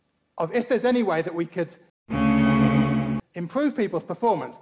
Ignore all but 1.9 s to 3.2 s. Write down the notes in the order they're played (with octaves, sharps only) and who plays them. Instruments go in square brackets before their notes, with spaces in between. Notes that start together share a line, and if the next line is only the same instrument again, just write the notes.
[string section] D2 C#3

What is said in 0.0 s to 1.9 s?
of if there's any way that we could